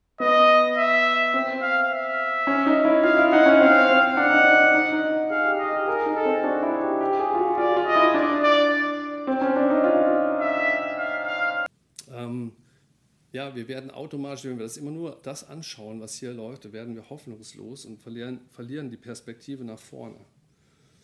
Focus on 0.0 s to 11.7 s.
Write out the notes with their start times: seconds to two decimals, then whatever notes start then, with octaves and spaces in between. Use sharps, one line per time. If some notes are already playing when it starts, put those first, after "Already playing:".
0.20 B3 D#5
0.77 E5
1.34 C4 E5
1.62 F5
1.91 E5
2.47 C#4
2.66 D#4
2.85 E4
3.03 F4 F5
3.18 E4
3.32 D#4 F#5
3.46 C#4
3.60 C4 F5
3.89 C4
4.17 D4 F#5
4.30 D#4
4.44 D4
4.74 D#4
4.92 D#4
5.30 G#4 F5
5.45 G4
5.59 D#5
5.73 G4
5.88 G#4 A#4
6.06 D#4
6.15 A4
6.25 C4
6.44 D4 F#4
6.63 E4
6.82 G4
7.01 G4
7.19 G#4
7.34 F4
7.39 F#4
7.58 F4 D5
7.76 F4
7.86 D#5
7.96 E4
8.14 D4 D5
8.43 D5
9.27 C4
9.42 C#4
9.56 D4
9.70 D#4
9.84 F4
10.41 E5
10.98 F5
11.27 F5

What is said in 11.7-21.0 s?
ähm, ja, wir werden automatisch, wenn wir das immer nur das anschauen, was hier läuft, werden wir hoffnungslos und verlieren, verlieren die Perspektive nach vorne.